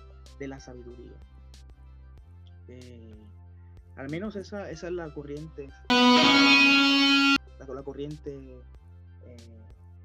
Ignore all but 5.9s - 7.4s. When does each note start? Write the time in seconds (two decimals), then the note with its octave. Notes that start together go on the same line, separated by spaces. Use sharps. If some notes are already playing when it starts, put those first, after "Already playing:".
Already playing: B3
6.16 D#4
6.23 C#4